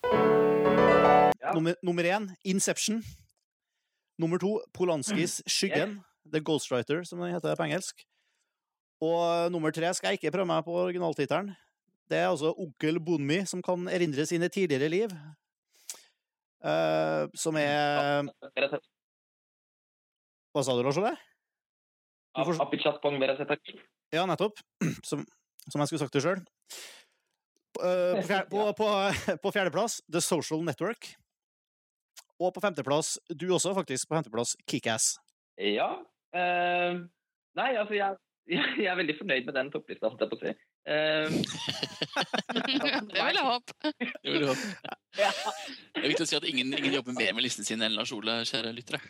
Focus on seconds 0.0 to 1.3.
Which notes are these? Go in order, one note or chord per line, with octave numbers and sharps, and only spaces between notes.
B4
D3 F#3 A3 C#5
D3 F#3 A3 C#5
B4 D5
E5
B4 D5
F#5 A5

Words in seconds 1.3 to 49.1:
Ja. Nummer, nummer én, Inception. Nummer to, Polanskis Skyggen. Yeah. The Ghostwriter, som den heter på engelsk. Og nummer tre skal jeg ikke prøve meg på originaltittelen. Det er altså onkel Bonmi som kan erindre sine tidligere liv. Uh, som er Hva sa du, Lars Ole? Ja, nettopp. Som, som jeg skulle sagt det sjøl. Uh, på, på, på, på fjerdeplass The Social Network. Og på femteplass, du også faktisk, på femteplass Kickass. Ja. Uh, nei, altså jeg, jeg, er veldig fornøyd med den topplista, holdt jeg på å si. Uh, det vil jeg håpe. Det vil jeg håpe. Ja. Det er viktig å si at ingen, ingen, jobber mer med listen sin enn Lars Ole, kjære lyttere.